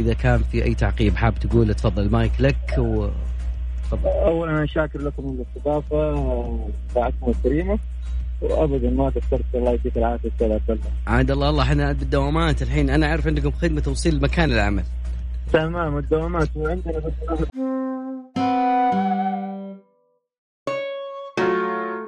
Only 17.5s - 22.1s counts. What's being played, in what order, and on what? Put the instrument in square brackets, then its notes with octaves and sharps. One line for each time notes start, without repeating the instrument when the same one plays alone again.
[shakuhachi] C4
[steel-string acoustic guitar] C4 B4 [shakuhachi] F#5
[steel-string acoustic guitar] G3
[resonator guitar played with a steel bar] C#5
[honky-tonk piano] F#3 F4 [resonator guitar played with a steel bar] A3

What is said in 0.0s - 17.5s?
إذا كان في أي تعقيب حاب تقول تفضل المايك لك و تفضل. اولا أنا شاكر لكم الاستضافه ساعتكم الكريمه وابدا ما قصرت الله يعطيك العافية أستاذ. عاد الله الله إحنا بالدوامات الحين. أنا أعرف عندكم خدمة توصيل مكان العمل. تمام الدوامات. وعندنا بس